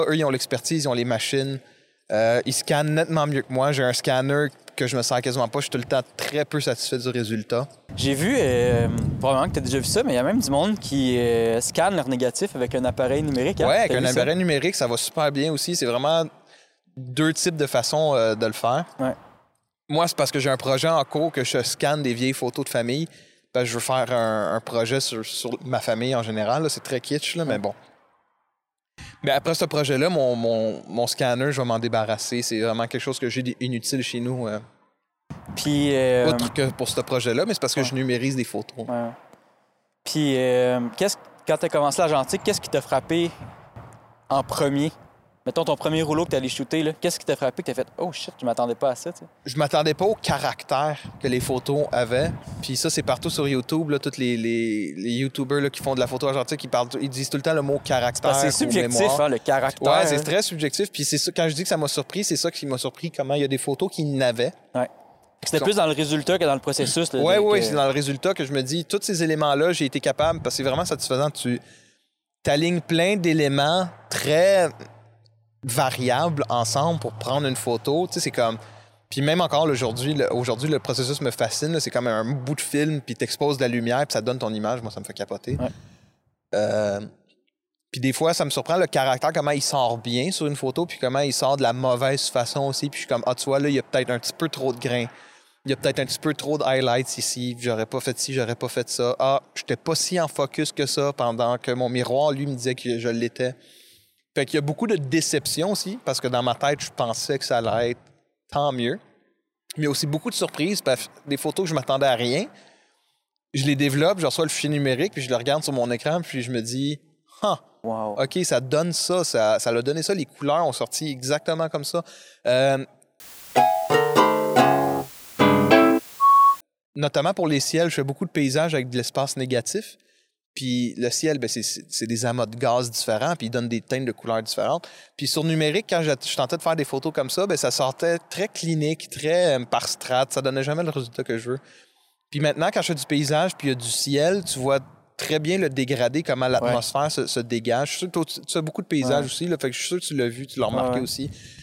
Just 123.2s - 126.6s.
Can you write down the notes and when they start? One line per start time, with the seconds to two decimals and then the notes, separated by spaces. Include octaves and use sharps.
123.56 E5 F#5 G#5
123.90 D3 A4 A#4
124.16 D#3 A3 G4 C5 B5
124.56 C#2 F#2 C#4 F4 E5 F#5
125.39 G2 C#3 G#3 D4 B4
125.71 C4 E4 A4 C#5 E5 G5
126.21 C#6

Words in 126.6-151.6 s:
notamment pour les ciels, je fais beaucoup de paysages avec de l'espace négatif. Puis le ciel, ben, c'est- des amas de gaz différents, puis ils donnent des teintes de couleurs différentes. Puis sur numérique, quand je, je tentais de faire des photos comme ça, ben, ça sortait très clinique, très euh, par strate. Ça donnait jamais le résultat que je veux. Puis maintenant, quand je fais du paysage, puis il y a du ciel, tu vois très bien le dégradé, comment l'atmosphère se, se dégage. Je suis sûr que tu, tu as beaucoup de paysages Ouais. aussi, là, fait que je suis sûr que tu l'as vu, tu l'as remarqué ouais. aussi.